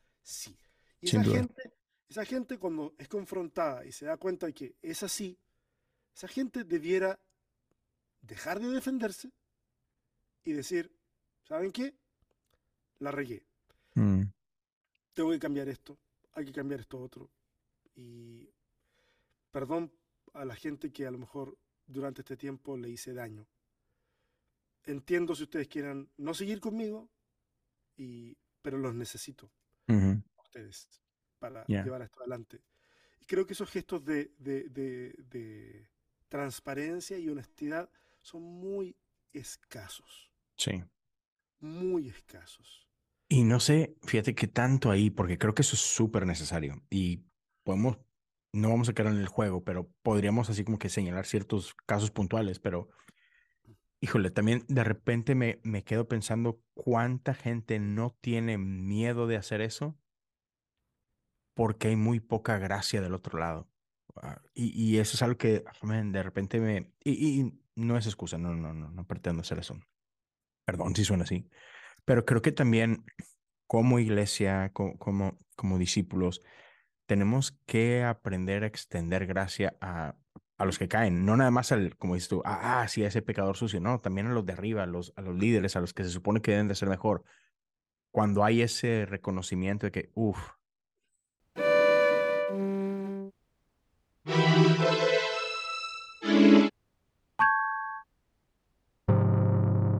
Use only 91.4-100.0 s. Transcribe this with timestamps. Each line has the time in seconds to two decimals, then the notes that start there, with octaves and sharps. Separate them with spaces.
91.60 B4 D5
92.50 G3
94.25 D#3 E3 F#4 G4 E5 B5
94.76 A4 B4 C5 E5
95.29 E6
96.20 G#3 C#4 D4 E4 G#4 A4
97.39 A5 C#6 G6 G#6
99.08 G#2 C3 F3